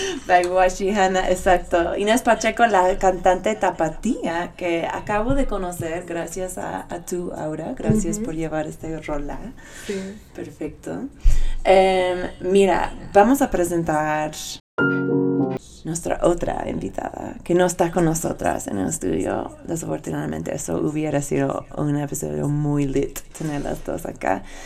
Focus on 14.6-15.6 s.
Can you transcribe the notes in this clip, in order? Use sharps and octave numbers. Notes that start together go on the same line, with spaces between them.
C#3 F#3 A#3 F6
C#3 F#3 A#3
C3 F#3 C4